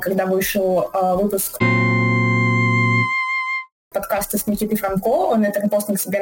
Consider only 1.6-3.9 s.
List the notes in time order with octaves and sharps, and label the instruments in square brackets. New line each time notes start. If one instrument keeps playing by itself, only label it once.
[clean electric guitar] A#2 F#3 C4 [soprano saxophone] C6